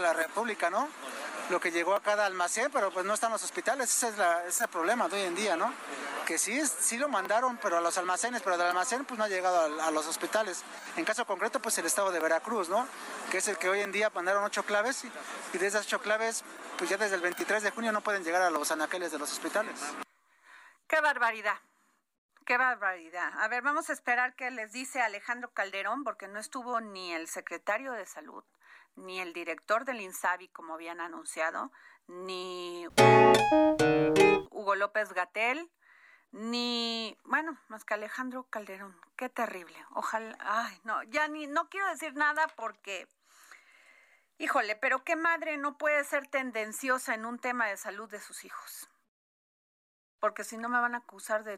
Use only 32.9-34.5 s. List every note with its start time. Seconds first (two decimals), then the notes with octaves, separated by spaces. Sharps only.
32.98 B2 A3 C#4 G#4
33.34 G#5 A5
33.51 D#4
33.79 D3 D#3
34.16 G3 G#4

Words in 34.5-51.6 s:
Hugo López Gatel, ni, bueno, más que Alejandro Calderón. Qué terrible. Ojalá, ay, no, ya ni, no quiero decir nada porque, híjole, pero qué madre no puede ser tendenciosa en un tema de salud de sus hijos. Porque si no me van a acusar de